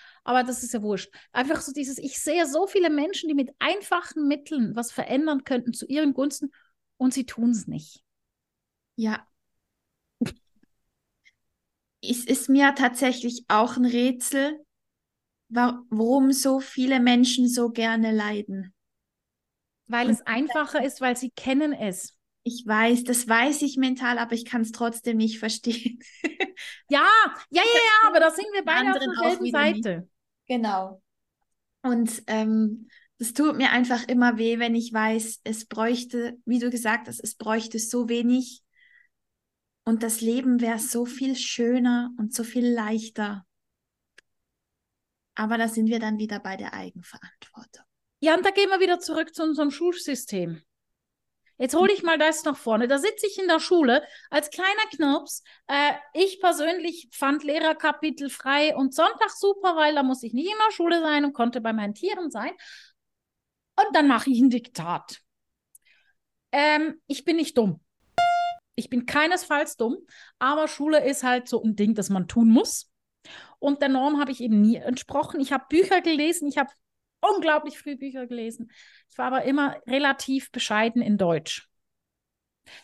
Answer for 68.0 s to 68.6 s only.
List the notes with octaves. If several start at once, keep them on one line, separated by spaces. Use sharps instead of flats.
F5